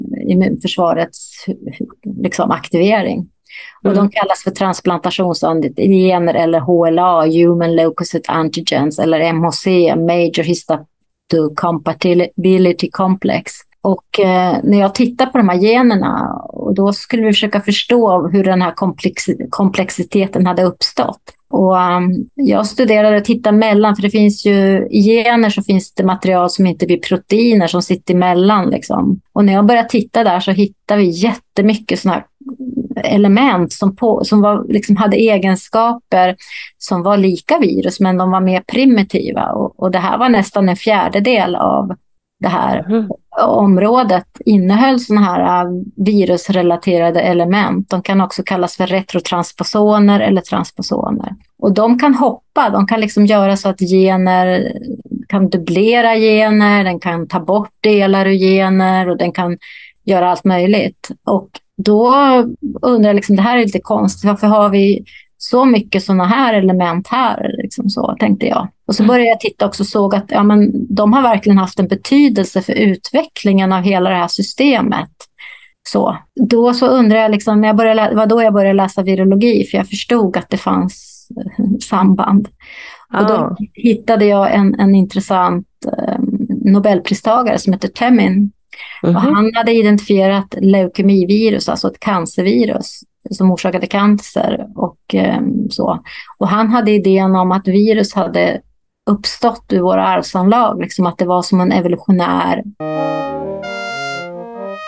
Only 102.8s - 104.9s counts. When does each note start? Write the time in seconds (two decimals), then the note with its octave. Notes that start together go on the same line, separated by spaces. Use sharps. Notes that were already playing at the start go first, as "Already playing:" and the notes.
Already playing: D#3 D#5
102.95 C#4
103.19 D#2
103.41 G3
103.64 A#3 F5
103.87 C#3
104.10 F3
104.33 A#3
104.55 G3 D#5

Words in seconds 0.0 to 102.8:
immunförsvarets liksom, aktivering. Och mm. De kallas för transplantationsgener eller HLA, Human Leukocyte Antigens, eller MHC, Major to Compatibility Complex. Och eh, när jag tittar på de här generna, och då skulle vi försöka förstå hur den här komplex komplexiteten hade uppstått. Och um, jag studerade och tittade mellan, för det finns ju i gener så finns det material som inte blir proteiner som sitter emellan. Liksom. Och när jag började titta där så hittade vi jättemycket sådana här element som, på, som var, liksom hade egenskaper som var lika virus, men de var mer primitiva. Och, och det här var nästan en fjärdedel av det här mm. området innehöll sådana här äh, virusrelaterade element. De kan också kallas för retrotransposoner eller transposoner. Och de kan hoppa, de kan liksom göra så att gener kan dubblera gener, den kan ta bort delar ur gener och den kan göra allt möjligt. Och då undrar jag, liksom, det här är lite konstigt, varför har vi så mycket sådana här element här, liksom så tänkte jag. Och så mm. började jag titta också och såg att ja, men de har verkligen haft en betydelse för utvecklingen av hela det här systemet. Så. Då så undrar jag, liksom, jag började, det var då jag började läsa virologi, för jag förstod att det fanns samband. Ah. Och då hittade jag en, en intressant eh, Nobelpristagare som heter Temin Mm -hmm. han hade identifierat leukemivirus, alltså ett cancervirus som orsakade cancer. Och, eh, så. och han hade idén om att virus hade uppstått ur våra arvsanlag, liksom att det var som en evolutionär